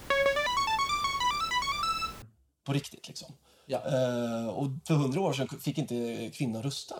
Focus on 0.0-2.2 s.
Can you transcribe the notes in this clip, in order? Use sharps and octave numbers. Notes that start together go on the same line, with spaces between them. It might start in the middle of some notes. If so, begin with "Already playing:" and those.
C#5
C#5
D5
B5
C#6
A5
C#6
D6
C#6
B5
D6
E6
B5
C#6
D6
E6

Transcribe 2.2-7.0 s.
På riktigt liksom. Ja. Eh, och för hundra år sedan fick inte kvinnor rösta.